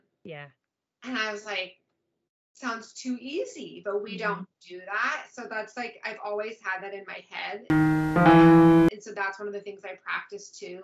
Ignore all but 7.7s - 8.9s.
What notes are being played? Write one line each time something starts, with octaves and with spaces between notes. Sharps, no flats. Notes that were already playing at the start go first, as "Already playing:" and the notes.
Already playing: D#3
F3
E3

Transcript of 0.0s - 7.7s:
yeah, And I was like, sounds too easy, but we Mhm. don't do that. So that's like, I've always had that in my head.